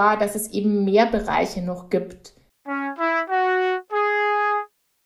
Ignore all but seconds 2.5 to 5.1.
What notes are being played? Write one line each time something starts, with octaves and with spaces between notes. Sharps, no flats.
C#4
E4
F#4
G#4